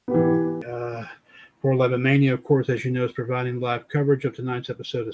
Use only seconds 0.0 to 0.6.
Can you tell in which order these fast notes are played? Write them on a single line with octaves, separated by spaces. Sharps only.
B3 G4 E3